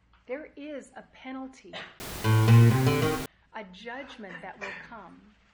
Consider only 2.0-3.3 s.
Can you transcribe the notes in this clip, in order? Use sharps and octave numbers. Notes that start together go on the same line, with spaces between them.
A2
A#2
C3
D3
D#3